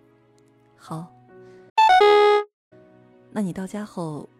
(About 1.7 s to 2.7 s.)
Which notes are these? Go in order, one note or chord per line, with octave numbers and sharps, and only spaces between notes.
A5
F#5
G#4